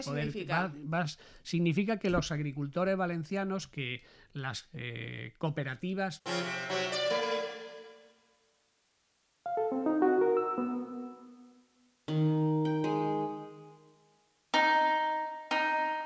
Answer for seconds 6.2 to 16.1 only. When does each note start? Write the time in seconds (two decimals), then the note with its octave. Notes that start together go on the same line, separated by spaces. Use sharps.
6.26 C#3 F3 C4
6.41 C3
6.70 C3 F#3
6.92 D5
7.10 A3
9.46 F5
9.57 A4
9.72 C4
9.86 D#4
10.02 F#4
10.21 A#4
10.37 E6
10.58 B3
12.08 D#3
12.65 G5
12.84 G#3
14.54 D#4
15.51 D#4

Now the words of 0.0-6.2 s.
significa? significa que los agricultores valencianos, que las eh, cooperativas